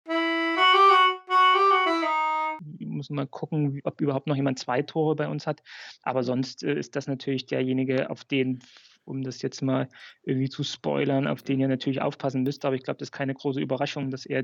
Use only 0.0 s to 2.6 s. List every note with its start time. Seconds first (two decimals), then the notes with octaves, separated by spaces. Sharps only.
0.08 E4
0.57 F#4
0.73 G4
0.90 F#4
1.30 F#4
1.54 G4
1.71 F#4
1.86 E4
2.03 D#4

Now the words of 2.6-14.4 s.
muss mal gucken, ob überhaupt noch jemand zwei Tore bei uns hat. Aber sonst äh, ist das natürlich derjenige, auf den um das jetzt mal irgendwie zu spoilern, auf den ihr natürlich aufpassen müsst. Aber ich glaube, das ist keine große Überraschung, dass er ja.